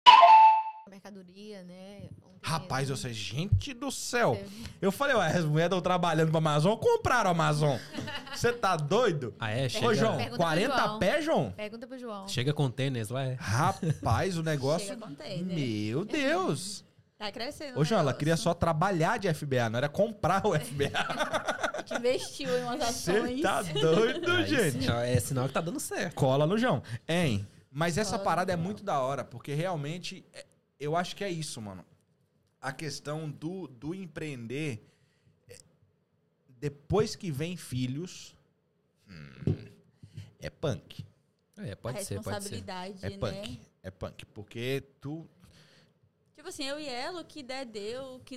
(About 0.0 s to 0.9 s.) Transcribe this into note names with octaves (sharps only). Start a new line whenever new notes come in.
B5
A5
C6
F5
A5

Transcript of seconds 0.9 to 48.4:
a mercadoria, né? ontem Rapaz, eu sei, gente do céu. Você- Eu falei, ué, as mulheres estão trabalhando pra Amazon, compraram a Amazon. Você tá doido? Ah, é? Ô, Chega, João, Pergunta pro 40 João. pés, João? Pergunta pro João. chega com tênis lá, é? Rapaz, o negócio. Chega container. Meu Deus. Tá crescendo. Ô, João, ela queria só trabalhar de FBA, não era comprar o FBA. Gente investiu em umas Você ações. tá doido, Aí, gente? é sinal que tá dando certo. Cola no João. Hein? Mas essa Cola parada é muito da hora, porque realmente é- eu acho que é isso, mano. A questão do, do empreender. é, Depois que vem filhos. hum, é punk. É, a pode ser, pode ser. responsabilidade, É né? punk. É punk. Porque tu. Tipo assim, eu e ela, o que der, deu, o que